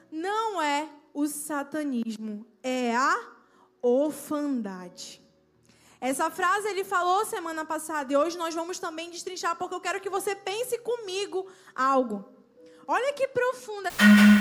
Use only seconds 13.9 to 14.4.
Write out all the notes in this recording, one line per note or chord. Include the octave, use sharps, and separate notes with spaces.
G#3
G#3